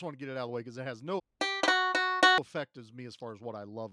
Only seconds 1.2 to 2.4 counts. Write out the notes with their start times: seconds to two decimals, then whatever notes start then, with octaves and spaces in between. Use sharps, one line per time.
1.41 G4
1.63 G4
1.68 F#4
1.95 F#4
2.23 F#4